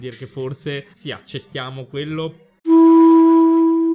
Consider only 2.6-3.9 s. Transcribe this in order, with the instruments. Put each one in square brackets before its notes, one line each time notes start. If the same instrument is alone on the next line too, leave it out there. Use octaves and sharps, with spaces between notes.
[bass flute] E4